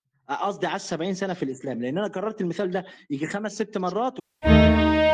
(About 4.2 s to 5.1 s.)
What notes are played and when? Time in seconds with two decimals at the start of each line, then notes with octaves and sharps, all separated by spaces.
4.44 D#2 D#3 A3 D#4
4.75 D#4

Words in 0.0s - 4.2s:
قصدي عاش 70 سنة في الإسلام. لأن أنا كررت المثال ده يجي خمس ست مرات